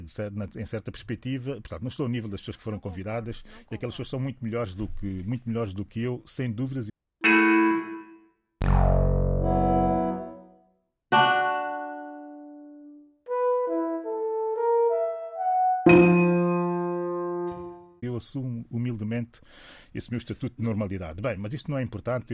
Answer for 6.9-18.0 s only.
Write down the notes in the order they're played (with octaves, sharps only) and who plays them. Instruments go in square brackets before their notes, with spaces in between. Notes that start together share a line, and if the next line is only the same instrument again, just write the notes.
[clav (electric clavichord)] A3 F#4 G#4 [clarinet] E4
[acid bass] F#1
[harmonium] F#3 B3 E4
[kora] D4 F#4
[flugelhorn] B4
E4
A4
A#4
E5
F#5
[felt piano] F3 D#7